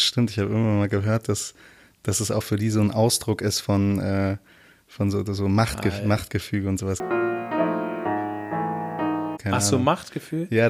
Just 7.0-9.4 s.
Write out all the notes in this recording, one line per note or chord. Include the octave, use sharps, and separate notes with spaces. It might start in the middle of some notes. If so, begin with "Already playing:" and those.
Already playing: A#2 F3 A3 F#4
A#2 F4
D#4
F3 A3 E4
G#2
E3 A3
G#2 D#4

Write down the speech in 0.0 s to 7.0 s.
stimmt, ich habe irgendwann mal gehört, dass, dass es auch für die so ein Ausdruck ist von, äh, von so, so Machtgef ah, Machtgefüge und sowas.